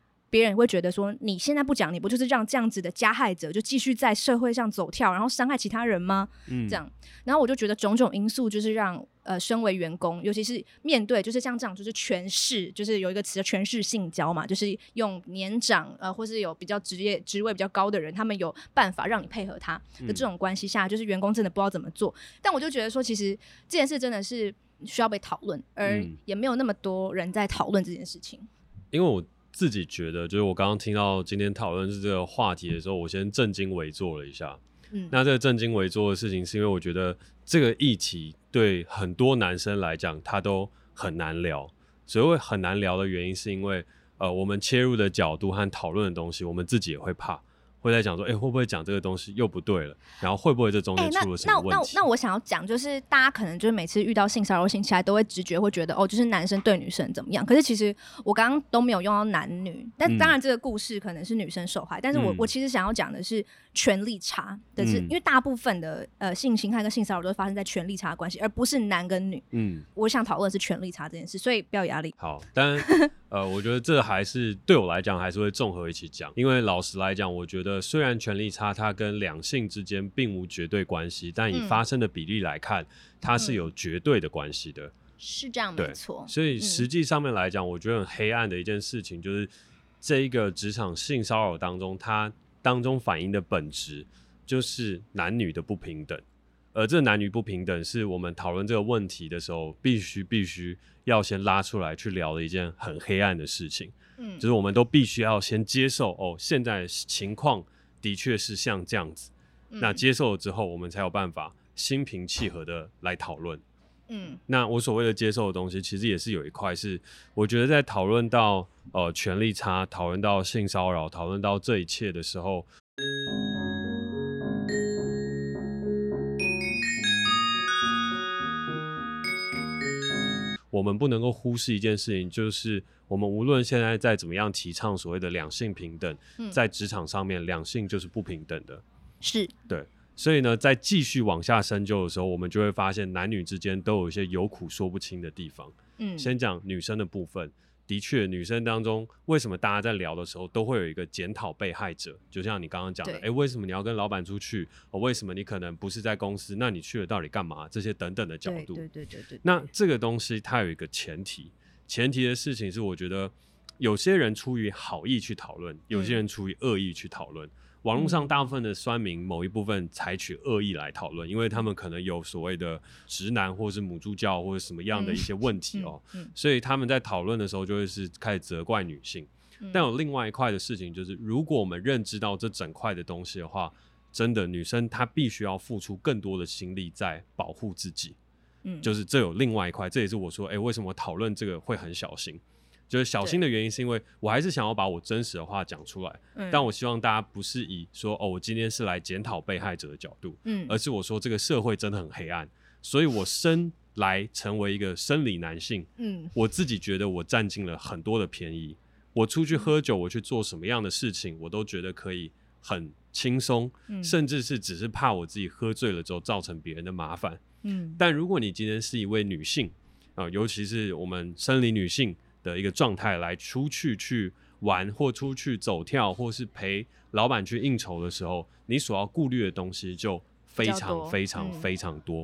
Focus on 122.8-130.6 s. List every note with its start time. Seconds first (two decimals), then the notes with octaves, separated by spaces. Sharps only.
122.98 C#3 G#6
123.27 G#1
123.55 F#2
123.84 A#3
124.12 C#3
124.41 G#1
124.69 G#3 A#6
124.97 C#2
125.26 C#3
125.55 C#2
125.82 G#3
126.12 C#2
126.40 F#3 D#7
126.61 C#7
126.68 A#1
126.82 A#6
126.97 G#2
127.04 G#6
127.25 A#1 D#6
127.54 F#3
127.68 F#6
127.82 A#1
128.11 F#3
128.39 D#2
128.67 D#3
128.96 D#2
129.24 F#3 C#7
129.52 D#2 C#7
129.81 C#3 A#6
130.02 G#6
130.10 G#1